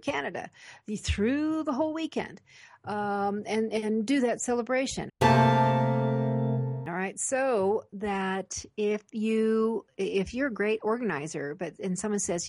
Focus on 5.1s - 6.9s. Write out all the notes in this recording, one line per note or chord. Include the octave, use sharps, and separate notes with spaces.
C3 A3 A#3 A4 A5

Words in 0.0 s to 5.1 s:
Canada, through the whole weekend. Um, and and do that celebration.